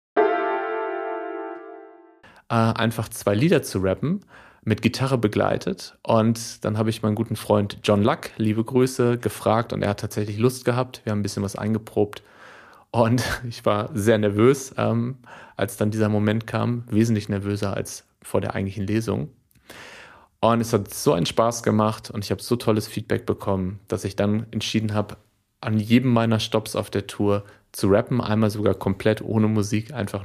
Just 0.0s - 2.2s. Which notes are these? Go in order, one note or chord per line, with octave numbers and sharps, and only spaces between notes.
E4 F4 G4 A4 F5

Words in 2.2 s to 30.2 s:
äh, einfach zwei Lieder zu rappen, mit Gitarre begleitet. Und dann habe ich meinen guten Freund John Luck, liebe Grüße, gefragt und er hat tatsächlich Lust gehabt. Wir haben ein bisschen was eingeprobt. Und ich war sehr nervös, ähm, als dann dieser Moment kam, wesentlich nervöser als vor der eigentlichen Lesung. Und es hat so einen Spaß gemacht und ich habe so tolles Feedback bekommen, dass ich dann entschieden habe, an jedem meiner Stops auf der Tour zu rappen, einmal sogar komplett ohne Musik, einfach